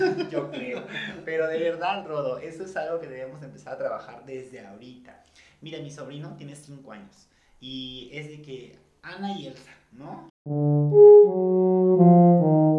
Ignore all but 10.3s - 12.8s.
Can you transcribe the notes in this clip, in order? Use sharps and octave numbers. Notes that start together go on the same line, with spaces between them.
D3
G#4
F#3
F3
D#3